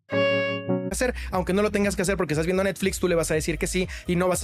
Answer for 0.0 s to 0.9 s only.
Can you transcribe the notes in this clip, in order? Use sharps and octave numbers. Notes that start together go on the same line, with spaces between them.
A2 F#3 C#4 G#4 C#5
B2 F#3 C#4 F#4